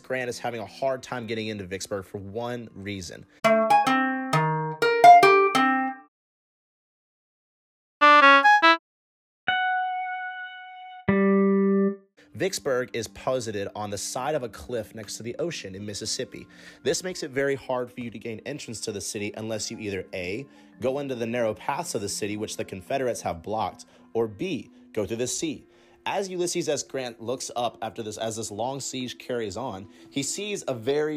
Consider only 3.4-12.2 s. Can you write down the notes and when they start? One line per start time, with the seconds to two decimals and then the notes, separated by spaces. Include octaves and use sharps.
3.44 A3
3.70 G#5
3.87 C4
4.33 D#3
4.82 A#4
5.04 F5
5.23 G4
5.55 C4
8.02 D4
8.22 C#4
8.44 G#5
8.63 E4
9.48 F#5
11.09 G3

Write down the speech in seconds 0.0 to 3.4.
Grant is having a hard time getting into Vicksburg for one reason.